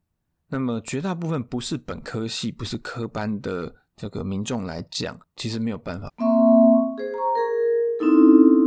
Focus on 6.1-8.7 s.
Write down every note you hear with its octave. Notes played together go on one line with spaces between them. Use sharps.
A#3 C4 E5 C#6
G#4 C5
A#5 C#6
G#4 A#4
C4 C#4 D#4 E4 A4